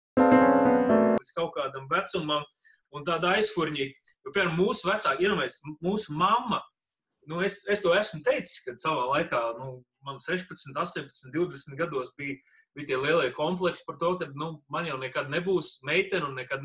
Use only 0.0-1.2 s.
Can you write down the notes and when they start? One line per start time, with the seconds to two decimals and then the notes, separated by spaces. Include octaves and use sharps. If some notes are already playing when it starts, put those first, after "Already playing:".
0.17 C4 G#4 B4 D5 F5 A5
0.32 C4
0.41 C#4
0.65 B3
0.89 A3 F#4 A#4 D5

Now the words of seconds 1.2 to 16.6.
līdz kaut kādam vecumam un tāda aizfurņīga. Jo, piemēram, mūsu vecāki, iedomājies, mūsu mamma, nu, es, es to esmu teicis, kad savā laikā, nu, man 16, 18, 20 gados bija, bija tie lielie kompleksi par to, ka nu, man jau nekad nebūs meitene un nekad